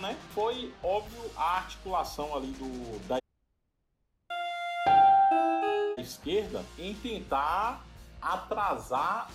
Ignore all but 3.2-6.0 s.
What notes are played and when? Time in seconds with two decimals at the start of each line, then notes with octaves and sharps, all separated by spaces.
4.30 F5
4.86 G5
5.31 E4
5.62 G#4